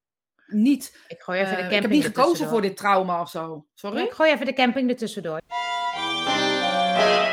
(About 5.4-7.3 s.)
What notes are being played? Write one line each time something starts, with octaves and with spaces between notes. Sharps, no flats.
F5 B5
E2 G5 D6
C3 G3 C4 D4 D#4
F#3 C#5 F5
A#2 G#4 D#5 E5